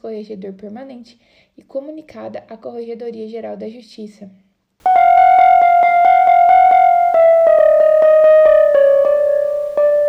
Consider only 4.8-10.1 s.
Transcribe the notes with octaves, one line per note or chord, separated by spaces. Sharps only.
F#5
F5
F#5
F5
F5
F5
F#5
F5
F#5
F5
E5
D#5
D5
D#5
D#5
D#5
D5
C#5
D5
D5